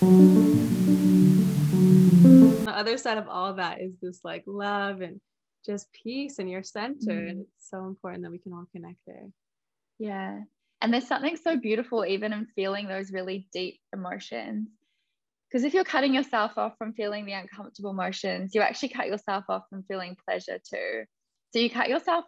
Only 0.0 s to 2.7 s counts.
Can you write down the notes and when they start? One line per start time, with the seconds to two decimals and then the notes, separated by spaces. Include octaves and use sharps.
0.02 F#3
0.19 D4
0.36 A3
0.54 A#2
0.70 F#3
0.88 D4
1.05 F#3
1.22 D3
1.38 A3
1.57 D3
1.73 F#3
1.91 D3
2.07 F3
2.25 C4
2.42 A3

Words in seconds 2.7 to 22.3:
the other side of all of that is this like love and just peace and your center, mm. and it's so important that we can all connect there. Yeah, and there's something so beautiful even in feeling those really deep emotions. Because if you're cutting yourself off from feeling the uncomfortable emotions, you actually cut yourself off from feeling pleasure too. So you cut yourself